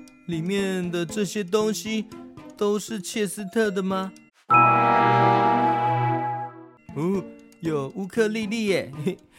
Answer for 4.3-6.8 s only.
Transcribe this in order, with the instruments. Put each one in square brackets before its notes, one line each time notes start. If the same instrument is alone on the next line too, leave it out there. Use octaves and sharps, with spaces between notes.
[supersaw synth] B2 E4 [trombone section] G3 A#3 [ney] G#5 [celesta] E6 D#7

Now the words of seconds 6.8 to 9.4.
哦，有乌克丽丽耶，嘿，